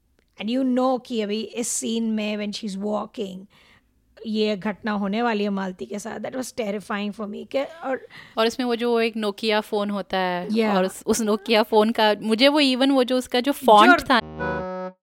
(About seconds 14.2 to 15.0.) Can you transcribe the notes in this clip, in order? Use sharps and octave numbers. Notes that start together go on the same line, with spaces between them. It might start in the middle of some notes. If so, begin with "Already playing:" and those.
Already playing: D#2
F#3 B4